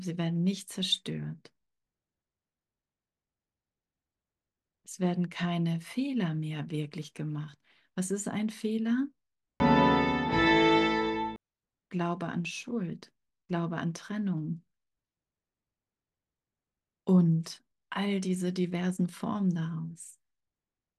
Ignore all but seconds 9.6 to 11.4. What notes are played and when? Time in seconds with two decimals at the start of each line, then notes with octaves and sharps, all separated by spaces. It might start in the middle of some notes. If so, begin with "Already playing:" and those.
Already playing: D#2 C#3 F#3 B3 A4
10.28 A1 A2 E3 A4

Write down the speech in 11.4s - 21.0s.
Glaube an Schuld, Glaube an Trennung und all diese diversen Formen daraus.